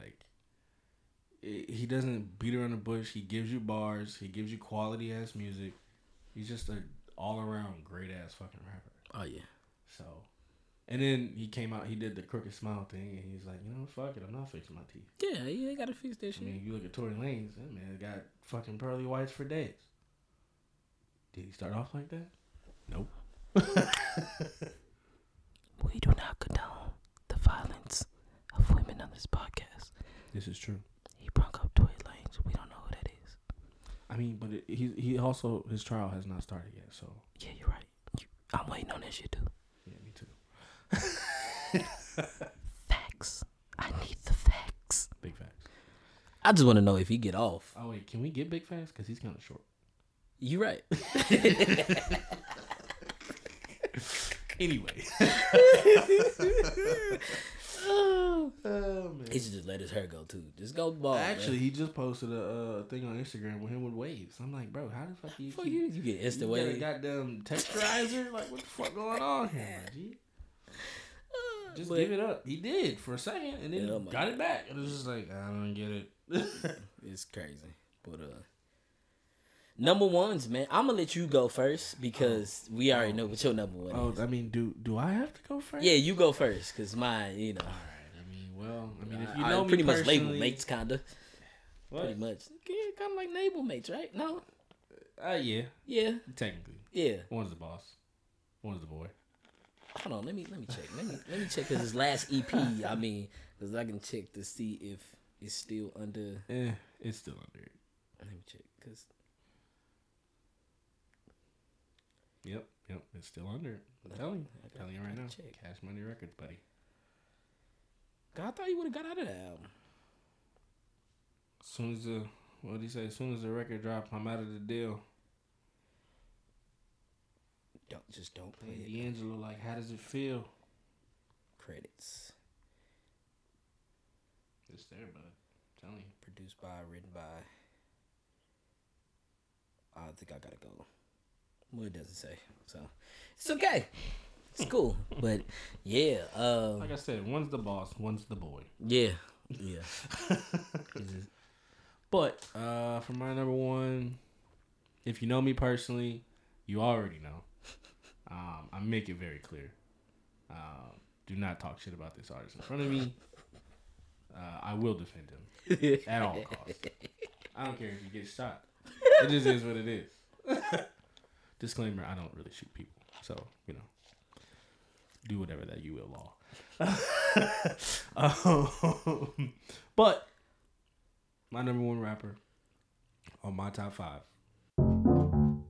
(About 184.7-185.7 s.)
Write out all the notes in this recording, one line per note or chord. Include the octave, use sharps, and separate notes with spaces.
F1
F2 D3 F3 B3
D2